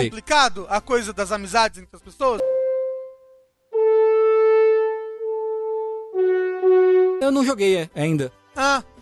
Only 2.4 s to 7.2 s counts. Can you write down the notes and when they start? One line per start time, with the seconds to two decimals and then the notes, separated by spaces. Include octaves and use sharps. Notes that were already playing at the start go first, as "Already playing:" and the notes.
Already playing: C5
3.74 A4
5.19 A4
6.14 F#4
6.62 F#4